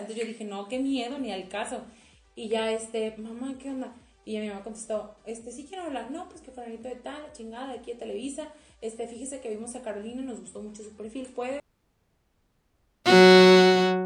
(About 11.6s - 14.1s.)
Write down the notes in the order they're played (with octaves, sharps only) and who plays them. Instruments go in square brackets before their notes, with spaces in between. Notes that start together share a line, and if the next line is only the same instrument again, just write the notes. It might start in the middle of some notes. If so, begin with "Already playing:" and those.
[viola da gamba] F#3 F#4